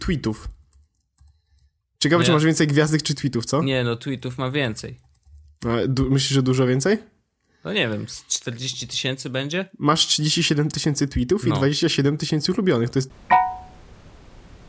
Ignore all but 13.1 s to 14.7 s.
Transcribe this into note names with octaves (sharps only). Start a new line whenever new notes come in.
F#5 A#5 B5 A#6 D7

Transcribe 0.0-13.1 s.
tweetów. Ciekawe, czy Nie. masz więcej gwiazdek czy tweetów, co? Nie, no tweetów ma więcej. A, du- myślisz, że dużo więcej? No nie wiem, z 40 tysięcy będzie? Masz 37 tysięcy tweetów i No. 27 tysięcy ulubionych. To jest